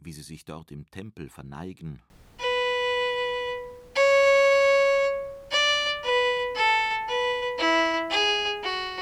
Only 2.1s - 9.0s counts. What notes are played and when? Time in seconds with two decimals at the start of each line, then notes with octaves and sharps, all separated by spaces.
2.39 B4
3.96 C#5
5.51 D5
6.03 B4
6.55 A4
7.08 B4
7.59 E4
8.11 G#4
8.63 F#4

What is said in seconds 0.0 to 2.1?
wie sie sich dort im Tempel verneigen